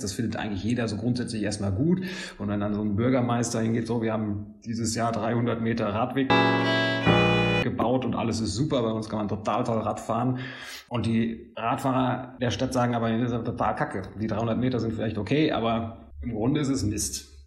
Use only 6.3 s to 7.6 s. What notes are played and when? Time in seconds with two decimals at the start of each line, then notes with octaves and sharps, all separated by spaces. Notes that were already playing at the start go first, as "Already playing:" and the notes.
Already playing: A#2 F#3 C#4 E4 G#4 B4
6.62 E4
7.05 A#1 A#2 G#3 B4